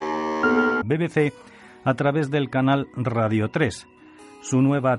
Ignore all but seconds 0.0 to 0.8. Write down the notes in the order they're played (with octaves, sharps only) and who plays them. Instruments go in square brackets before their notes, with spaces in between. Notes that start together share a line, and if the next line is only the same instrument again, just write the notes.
[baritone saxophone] D#2
[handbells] B3 [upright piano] A4 [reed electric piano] F6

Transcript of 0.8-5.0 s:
BBC a través del canal Radio 3. Su nueva